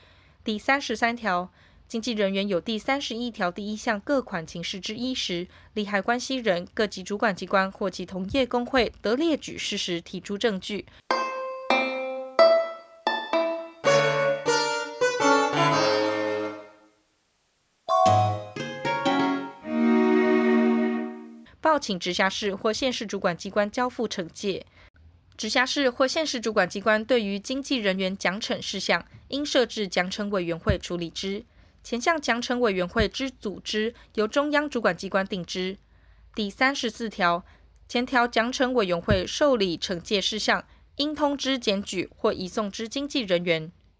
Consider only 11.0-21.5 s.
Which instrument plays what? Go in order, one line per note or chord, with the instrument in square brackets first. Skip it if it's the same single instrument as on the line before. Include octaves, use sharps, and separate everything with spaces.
[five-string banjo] C5
C4
E5
A5
E4
[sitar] D3 A3 C#5
D4 A#4
B4
C#4 D4 A4
D3 E4
G#2 D#4
[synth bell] E5 C6 C#6 [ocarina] F#5
[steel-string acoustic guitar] G#2 E4 D#5
[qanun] G#4 C5
A#4 C#5
F#3 C#4 E5 G5
G#4
[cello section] A#3 D#4 F#4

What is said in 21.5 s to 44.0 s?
报请直辖市或县市主管机关交付惩戒。直辖市或县市主管机关对于经纪人员奖惩事项，应设置奖惩委员会处理之。前项奖惩委员会之组织由中央主管机关定之。第三十四条，前条奖惩委员会受理惩戒事项。应通知检举或移送之经纪人员，